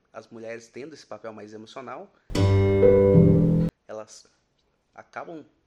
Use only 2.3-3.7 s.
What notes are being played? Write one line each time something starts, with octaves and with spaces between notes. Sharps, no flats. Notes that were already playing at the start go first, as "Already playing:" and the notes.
G2 G3
B4
E1